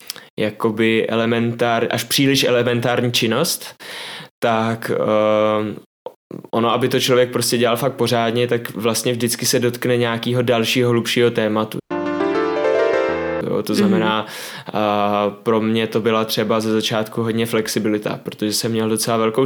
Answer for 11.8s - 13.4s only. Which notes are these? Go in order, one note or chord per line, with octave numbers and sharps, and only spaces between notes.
G2 F3 D4 F4
D4 F4
E4 G4
F4 A4
D5
A4 C5
E5
A#4 D5
A4 C5
E2 E3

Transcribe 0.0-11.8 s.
jakoby elementár, až příliš elementární činnost, tak uh, ono, aby to člověk prostě dělal fakt pořádně, tak vlastně vždycky se dotkne nějakého dalšího, hlubšího tématu.